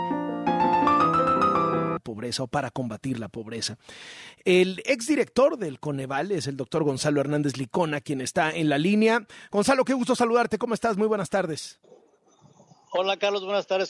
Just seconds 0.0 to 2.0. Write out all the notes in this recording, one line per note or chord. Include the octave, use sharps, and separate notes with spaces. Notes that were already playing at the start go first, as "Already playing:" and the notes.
Already playing: F3 A#5
D4
A#3
F3 G#5
F3 A5
A5
D4
D6
E3 D#6
E6
C4
E6
G3
D#6
E3 D6
E3